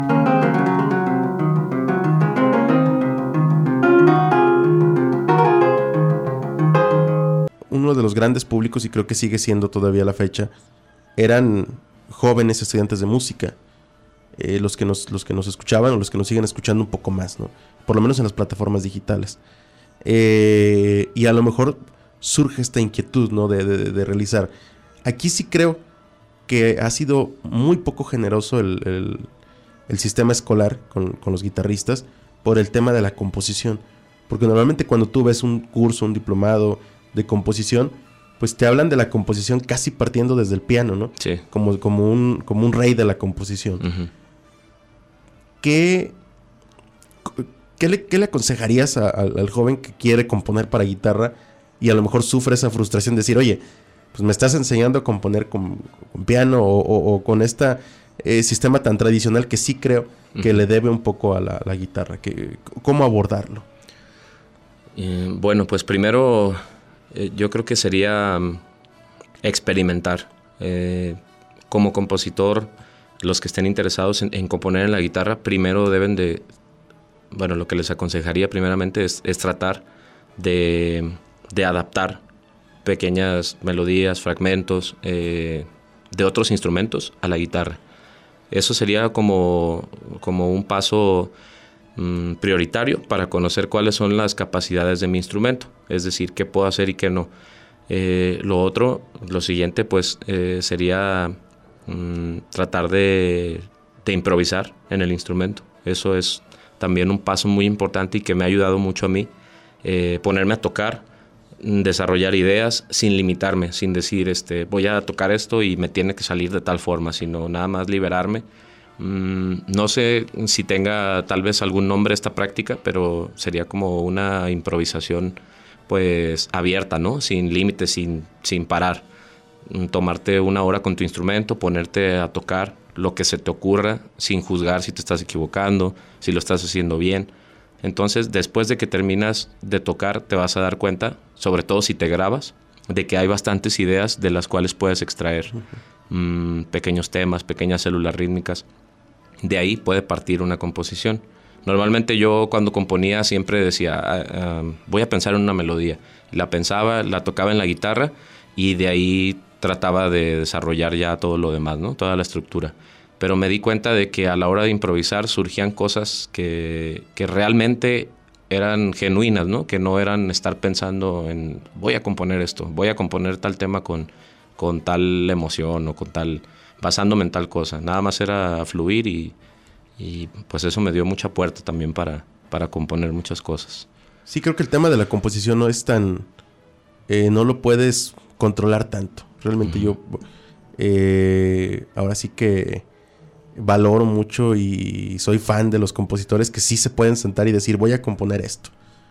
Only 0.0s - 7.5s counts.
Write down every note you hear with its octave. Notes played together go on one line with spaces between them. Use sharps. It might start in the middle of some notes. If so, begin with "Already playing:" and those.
Already playing: C#3
D#2 A#3 C#4
D#2 G#3 C4
C#3 F#3 A#3
F#3
C#3
F#3
D#2 G#3
C#2 F#3
C3
C#2
D#3
C#2
C3
C#2 F#3
D#3
C#2 G#3
C3 G#3 C4
C#2 A#3 C#4
D#3 C4 D#4
C#2
C3
C#2
D#3
C#2
C3
C#2 C#4 F4
D#3
D#4 F#4
C#2
C3 F4 G#4
C#2
D#3
C#2
C3
C#2
D#3 F#4 A#4
A#4
C#2 F4 G#4
C3 G#4 C5
C#2
D#3
C#2
C3
C#2
D#3
F#2 G#4 C5
D#3
D#3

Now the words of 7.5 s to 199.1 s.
uno de los grandes públicos, y creo que sigue siendo todavía la fecha, eran jóvenes estudiantes de música, eh, los, que nos, los que nos escuchaban o los que nos siguen escuchando un poco más, ¿no? Por lo menos en las plataformas digitales. Eh, y a lo mejor surge esta inquietud, ¿no? De, realizar. Aquí sí creo que ha sido muy poco generoso el, sistema escolar con, los guitarristas por el tema de la composición. Porque normalmente cuando tú ves un curso, un diplomado de composición, pues te hablan de la composición casi partiendo desde el piano, ¿no? Sí. Como, como, un, como un rey de la composición. ¿Qué, le, aconsejarías al joven que quiere componer para guitarra y a lo mejor sufre esa frustración de decir, oye, pues me estás enseñando a componer con, piano o, con este sistema tan tradicional que sí creo que le debe un poco a la, guitarra. Que, ¿Cómo abordarlo? Eh, bueno, pues primero eh, yo creo que sería mm, experimentar. como compositor, los que estén interesados en, componer en la guitarra, primero deben de, bueno, lo que les aconsejaría primeramente es, tratar de, adaptar pequeñas melodías, fragmentos eh, de otros instrumentos a la guitarra. Eso sería como, como un paso mm, prioritario para conocer cuáles son las capacidades de mi instrumento, es decir, qué puedo hacer y qué no. Eh, lo otro, lo siguiente, pues eh, sería mm, tratar de, de improvisar en el instrumento. Eso es también un paso muy importante y que me ha ayudado mucho a mí. ponerme a tocar desarrollar ideas sin limitarme, sin decir, este, voy a tocar esto y me tiene que salir de tal forma, sino nada más liberarme. Mm, no sé si tenga tal vez algún nombre esta práctica, pero sería como una improvisación pues abierta, ¿no? Sin límites, sin, sin parar. Mm, tomarte una hora con tu instrumento, ponerte a tocar lo que se te ocurra, sin juzgar si te estás equivocando, si lo estás haciendo bien entonces, después de que terminas de tocar, te vas a dar cuenta, sobre todo si te grabas, de que hay bastantes ideas de las cuales puedes extraer mm, pequeños temas, pequeñas células rítmicas. De ahí puede partir una composición. Normalmente yo cuando componía siempre decía, ah, ah, voy a pensar en una melodía. La pensaba, la tocaba en la guitarra y de ahí trataba de desarrollar ya todo lo demás, ¿no? Toda la estructura pero me di cuenta de que a la hora de improvisar surgían cosas que, realmente eran genuinas, ¿no? Que no eran estar pensando en voy a componer esto, voy a componer tal tema con, con tal emoción o con tal, basándome en tal cosa. Nada más era fluir y, pues eso me dio mucha puerta también para, para componer muchas cosas. Sí, creo que el tema de la composición no es tan, eh, no lo puedes controlar tanto. Realmente yo, eh, ahora sí que valoro mucho y soy fan de los compositores que sí se pueden sentar y decir voy a componer esto.